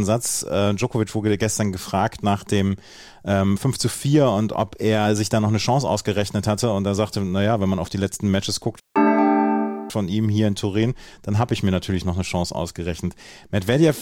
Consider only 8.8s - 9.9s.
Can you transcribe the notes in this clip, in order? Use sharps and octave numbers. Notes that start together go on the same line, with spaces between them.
A3 D4 G4 A5
E5
G5